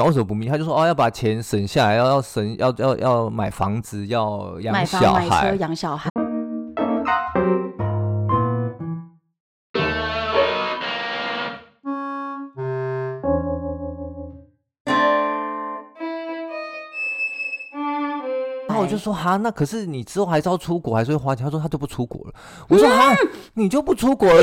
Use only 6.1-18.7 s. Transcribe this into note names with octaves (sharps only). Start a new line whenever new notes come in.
A#3 D#4
A#3 C#4 D#4 A4 E5
F5 F#5 A#5 C6 D#6 E6
F#3 C4 F#4 G4 A#4 C5
G#2 F4 A#4 B5
A#2 B3 E4 C6
E3
D#2 A3 A#3
B2 D#4 A4 A#4 C#5
C#2 A#3
C#4
C3
E2 C#4 D4 C5 C#5 G#5
A3 C4 D4
E4
D#5
E7
E7
D4
C4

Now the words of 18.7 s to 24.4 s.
然后我就说哈，那可是你之后还是要出国，还是会花钱。他说他就不出国了。我说哈，你就不出国了？